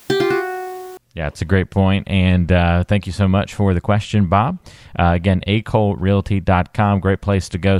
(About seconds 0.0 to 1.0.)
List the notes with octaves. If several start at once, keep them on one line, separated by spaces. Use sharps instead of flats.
G4
F4
F#4